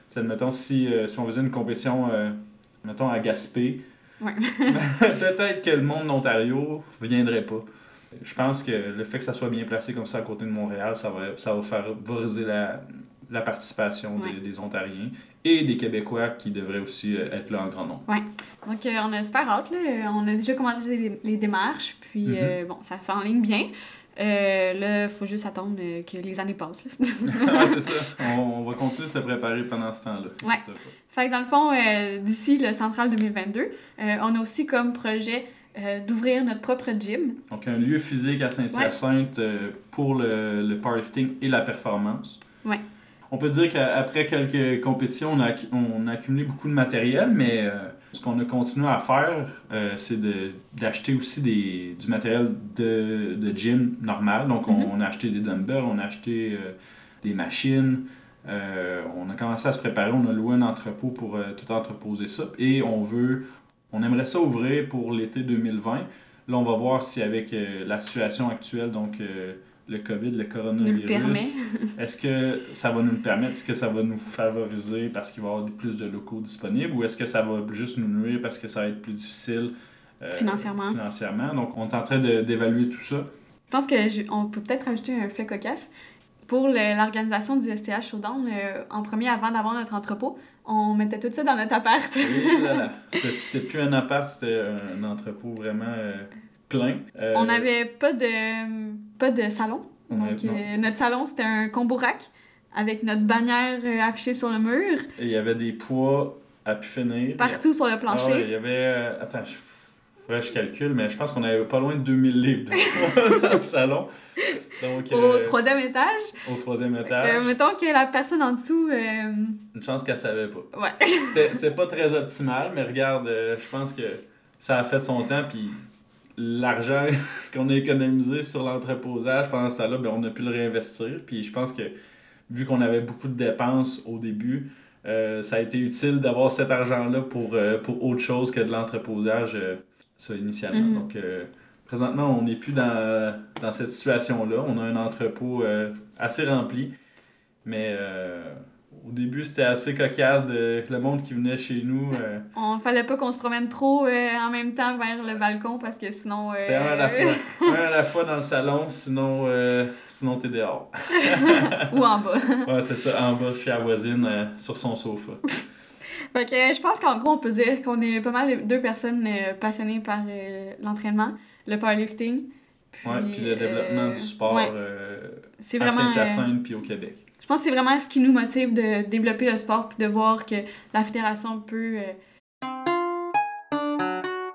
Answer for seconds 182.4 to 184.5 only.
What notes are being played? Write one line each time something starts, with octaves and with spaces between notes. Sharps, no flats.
C4
F4
G#5
D4
F#3
F#4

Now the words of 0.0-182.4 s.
admettons, si, si on faisait une compétition, mettons, à Gaspé, peut-être que le monde d'Ontario ne viendrait pas. Je pense que le fait que ça soit bien placé comme ça à côté de Montréal, ça va, ça va favoriser la, la participation des, Ontariens et des Québécois qui devraient aussi euh, être là en grand nombre. Oui. Donc, euh, on a super hâte. Là. On a déjà commencé les, démarches, puis mm-hmm. euh, bon, ça s'enligne bien. Là, il faut juste attendre que les années passent. c'est ça. On, va continuer de se préparer pendant ce temps-là. Oui. Fait que dans le fond, d'ici le Central 2022, on a aussi comme projet d'ouvrir notre propre gym. Donc, un lieu physique à Saint-Hyacinthe pour le, le powerlifting et la performance. Oui on peut dire qu'après quelques compétitions, on a, on a, accumulé beaucoup de matériel, mais euh, ce qu'on a continué à faire, euh, c'est d'acheter aussi des, du matériel de, de gym normal. Donc, on, mhm. a acheté des dumbbells, on a acheté euh, des machines, on a commencé à se préparer, on a loué un entrepôt pour tout entreposer ça. Et on veut, on aimerait ça ouvrir pour l'été 2020. Là, on va voir si avec la situation actuelle, donc le COVID, le coronavirus, est-ce que ça va nous le permettre? Est-ce que ça va nous favoriser parce qu'il va y avoir plus de locaux disponibles ou est-ce que ça va juste nous nuire parce que ça va être plus difficile euh, financièrement. financièrement? Donc, on est en train d'évaluer tout ça. Je pense qu'on peut peut-être rajouter un fait cocasse. Pour l'organisation du STH Showdown, euh, en premier, avant d'avoir notre entrepôt, on mettait tout ça dans notre appart. oui, là, là. C'est plus un appart, c'était un entrepôt vraiment... Euh, plein. On n'avait pas de pas de salon. Donc, euh, notre salon, c'était un combo rack avec notre bannière euh, affichée sur le mur. Et il y avait des poids à pu finir. Partout sur le plancher. Ah il y avait. Euh, attends, il faudrait que je calcule, mais je pense qu'on avait pas loin de 2000 livres de dans le salon. Donc, au troisième étage. Au troisième étage. mettons que la personne en dessous. Une chance qu'elle savait pas. Ouais. c'était pas très optimal, mais regarde, je pense que ça a fait son temps, puis l'argent qu'on a économisé sur l'entreposage pendant ce temps-là, ben, on a pu le réinvestir. Puis je pense que vu qu'on avait beaucoup de dépenses au début, euh, ça a été utile d'avoir cet argent-là pour, euh, pour autre chose que de l'entreposage, euh, ça initialement. Mm-hmm. Donc présentement, on n'est plus dans, dans cette situation-là. On a un entrepôt assez rempli, mais au début, c'était assez cocasse de le monde qui venait chez nous. Euh... On fallait pas qu'on se promène trop euh, en même temps vers le balcon parce que sinon. Euh, c'était un à la fois. un à la fois dans le salon, sinon, euh, sinon t'es dehors. Ou en bas. ouais, c'est ça, en bas chez la voisine sur son sofa. fait que je pense qu'en gros, on peut dire qu'on est pas mal deux personnes passionnées par l'entraînement, le powerlifting. Puis, ouais, puis le développement du sport ouais. à Saint-Hyacinthe puis au Québec. Je pense que c'est vraiment ce qui nous motive de développer le sport puis de voir que la fédération peut euh,